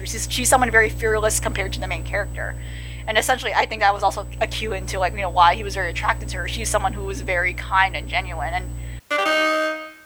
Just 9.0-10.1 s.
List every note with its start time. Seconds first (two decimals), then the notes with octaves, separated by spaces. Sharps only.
9.11 D4
9.18 G4
9.26 D#4